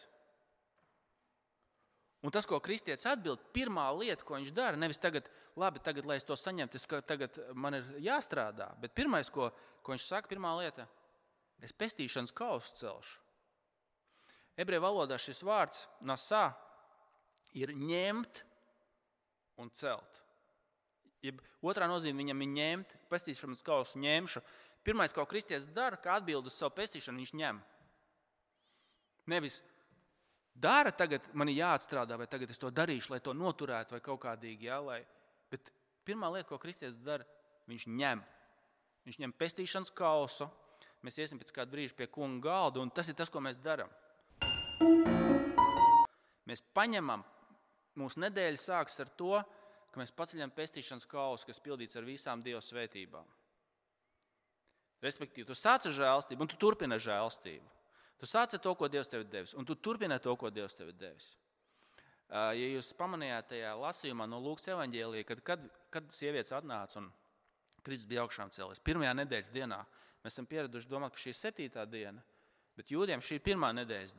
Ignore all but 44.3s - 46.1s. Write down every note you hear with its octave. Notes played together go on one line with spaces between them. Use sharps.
F7
E4
A#1
C#4
B5
A#5